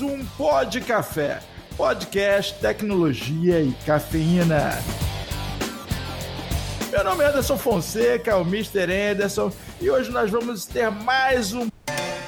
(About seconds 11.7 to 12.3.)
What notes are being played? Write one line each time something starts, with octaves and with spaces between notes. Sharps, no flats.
D3
F3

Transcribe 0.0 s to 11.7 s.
um Pod Café, podcast, tecnologia e cafeína. Meu nome é Anderson Fonseca, o Mr. Anderson, e hoje nós vamos ter mais um